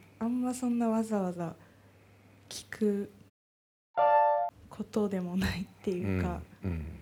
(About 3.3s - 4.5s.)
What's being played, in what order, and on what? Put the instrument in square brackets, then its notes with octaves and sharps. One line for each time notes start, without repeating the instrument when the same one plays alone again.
[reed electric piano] D5 F5 [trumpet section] A5